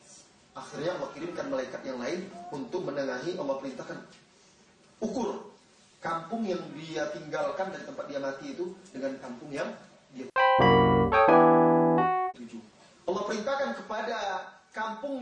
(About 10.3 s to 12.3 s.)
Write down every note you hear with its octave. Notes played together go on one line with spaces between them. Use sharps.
C5 G5 B5
C2 F#2 G3 A#3 F#4 B5
A4 C#5 G5 D#6
E3 B3 D4 E4 G4 G#5
F#4